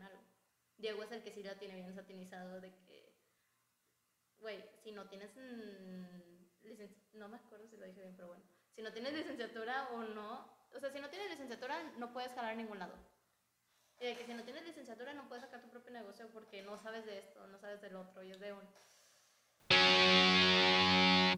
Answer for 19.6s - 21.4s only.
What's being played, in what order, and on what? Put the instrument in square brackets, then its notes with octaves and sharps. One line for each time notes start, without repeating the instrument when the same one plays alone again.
[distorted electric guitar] F#3 C#4